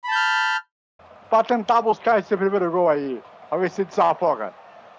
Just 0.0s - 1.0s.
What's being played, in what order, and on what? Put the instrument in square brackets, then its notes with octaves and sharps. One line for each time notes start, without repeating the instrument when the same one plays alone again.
[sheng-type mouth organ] B5
A5
G6
F6